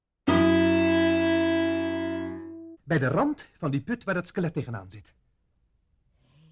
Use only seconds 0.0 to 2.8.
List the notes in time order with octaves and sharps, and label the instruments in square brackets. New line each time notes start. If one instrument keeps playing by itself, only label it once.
[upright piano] F#2 D#6 [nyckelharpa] E4